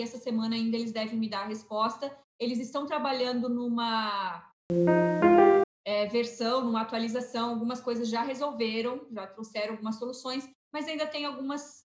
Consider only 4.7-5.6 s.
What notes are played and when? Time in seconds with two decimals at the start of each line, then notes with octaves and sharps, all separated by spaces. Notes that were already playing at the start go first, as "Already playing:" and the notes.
Already playing: F3
4.87 D#4
5.21 G#3 F4
5.38 G4